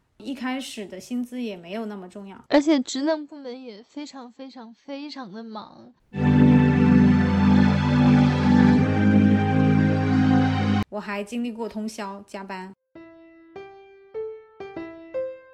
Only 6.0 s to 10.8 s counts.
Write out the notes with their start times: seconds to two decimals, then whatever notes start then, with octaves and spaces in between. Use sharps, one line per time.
6.11 F2 D3 G3 B3 A5
7.41 G#5
8.05 G5
8.70 G2 D#3 G#3 C4
10.00 F#5